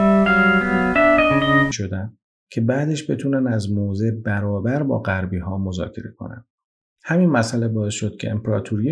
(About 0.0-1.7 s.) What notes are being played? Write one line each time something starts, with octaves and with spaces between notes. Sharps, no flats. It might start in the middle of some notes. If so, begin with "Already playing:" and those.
Already playing: G3 E5
F#3 F5
B3
D4 E5
D#5
C#3
D#5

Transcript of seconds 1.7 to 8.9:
شدن که بعدش بتونن از موضع برابر با غربی ها مذاکره کنن. همین مسئله باعث شد که امپراتوری